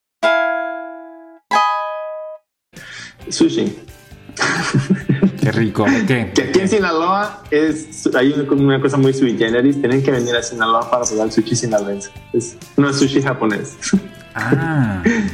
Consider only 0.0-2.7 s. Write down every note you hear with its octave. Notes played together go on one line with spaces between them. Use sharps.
E4 F5 G#5
D#5 G#5 B5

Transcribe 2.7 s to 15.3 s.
Sushi. Qué rico. Que aquí en Sinaloa es, hay una, cosa muy sui generis, tienen que venir a Sinaloa para probar sushi sinaloense. Es, no es sushi japonés. Ah,